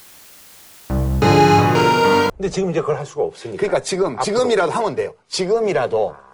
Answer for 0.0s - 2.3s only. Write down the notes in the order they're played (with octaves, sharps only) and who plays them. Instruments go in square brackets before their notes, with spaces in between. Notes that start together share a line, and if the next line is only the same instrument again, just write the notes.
[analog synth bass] C2
[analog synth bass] G#2 [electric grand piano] D3 F3 [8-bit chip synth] G#4
[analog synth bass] B2
[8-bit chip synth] A#4
[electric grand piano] G2 B3